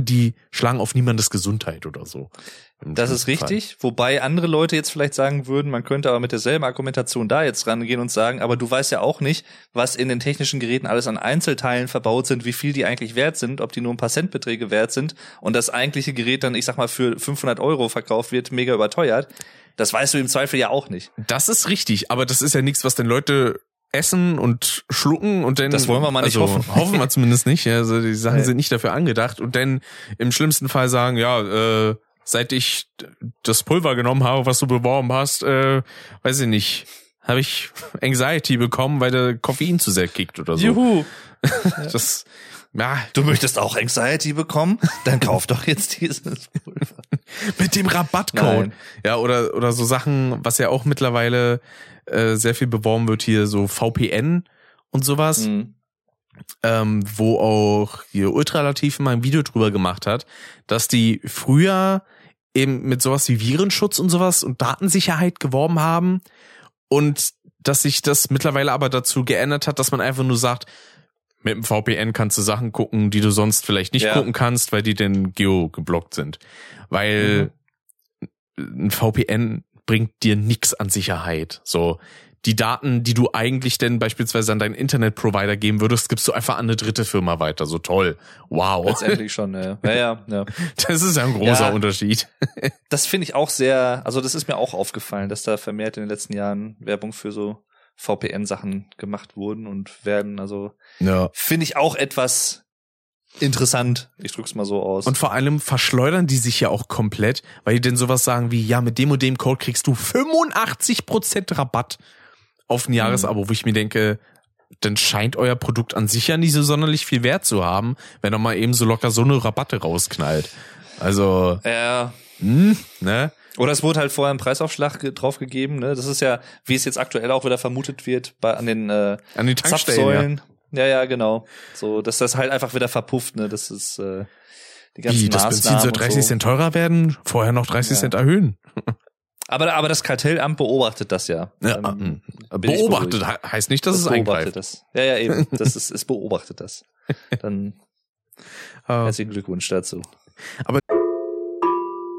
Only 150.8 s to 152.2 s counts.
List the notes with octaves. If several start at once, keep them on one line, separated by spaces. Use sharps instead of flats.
F4 F#4 G#4 A4 C5 E5
F4 G4 B5 D6